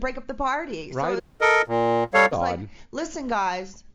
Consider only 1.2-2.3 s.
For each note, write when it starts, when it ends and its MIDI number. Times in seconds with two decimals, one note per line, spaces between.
1.41 1.62 69
1.41 1.62 70
1.41 1.62 75
1.68 2.04 46
2.14 2.26 55
2.14 2.26 69
2.14 2.26 73
2.14 2.26 77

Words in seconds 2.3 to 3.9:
on. like, listen, guys,